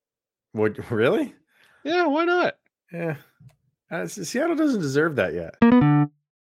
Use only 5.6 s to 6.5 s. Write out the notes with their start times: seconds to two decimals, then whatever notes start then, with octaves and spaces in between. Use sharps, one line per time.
5.62 A#3
5.72 B3
5.81 D3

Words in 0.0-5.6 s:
Would really? Yeah, why not? Yeah. Uh, Seattle doesn't deserve that yet.